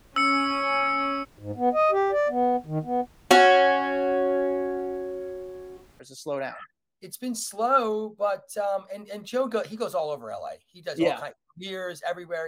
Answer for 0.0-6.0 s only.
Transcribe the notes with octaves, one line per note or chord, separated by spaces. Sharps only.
C#4 E6 C#7
G#2
B3
D#5
G4
D5
B3
D#3
B3
C#4 F#4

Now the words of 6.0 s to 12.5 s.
Is it slow down? It's been slow, but um, and and Joe go, he goes all over LA. He does yeah. all kinds of years everywhere.